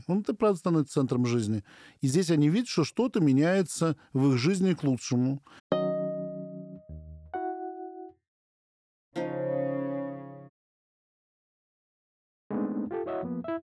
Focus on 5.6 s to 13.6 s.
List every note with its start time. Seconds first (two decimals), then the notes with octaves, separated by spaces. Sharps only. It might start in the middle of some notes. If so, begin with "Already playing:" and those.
5.72 D#3 F#3 C#4 D#5
6.89 D#2
7.34 E4 F#4 F#5
9.16 C#3 F3 C#4 D#4
12.51 G#3 A3 B3 C4 D4 D#4
12.91 F4 G4 A4
13.06 E4 F#4 C#5 D#5 E5 F#5
13.23 F3 A#3 B3
13.44 E4 E5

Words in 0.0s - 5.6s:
Он это, правда, становится центром жизни. И здесь они видят, что что-то меняется в их жизни к лучшему.